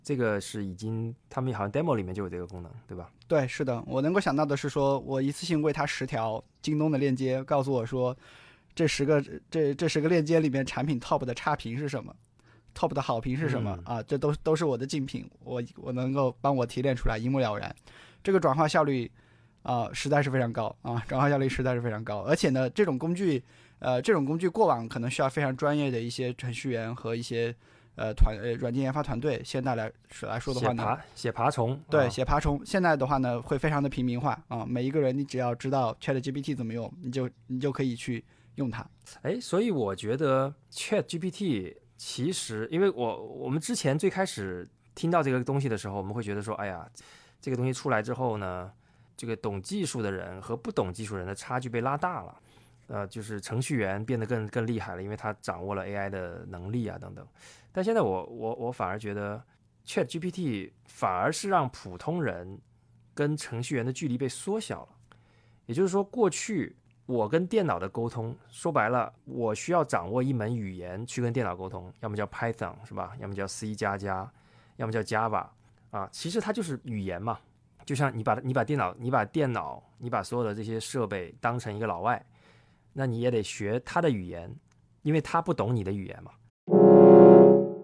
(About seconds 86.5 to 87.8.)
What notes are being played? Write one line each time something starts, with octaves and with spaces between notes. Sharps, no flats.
C3 E3 F#3 G3 F4 G#4